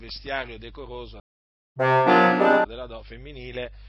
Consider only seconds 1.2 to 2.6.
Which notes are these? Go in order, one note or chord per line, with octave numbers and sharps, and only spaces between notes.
C3
D#3 F3 F#3 B3 D4 F4
G3 G#3 C4 D4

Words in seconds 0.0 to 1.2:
vestiario decoroso